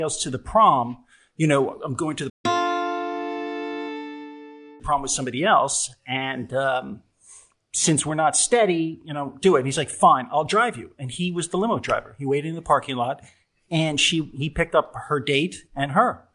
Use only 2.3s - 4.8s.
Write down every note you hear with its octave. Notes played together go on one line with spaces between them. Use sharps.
D4 F4 A4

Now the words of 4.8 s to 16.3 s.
prom with somebody else, and um, since we're not steady, you know, do it. And he's like, "Fine, I'll drive you." And he was the limo driver. He waited in the parking lot, and she he picked up her date and her,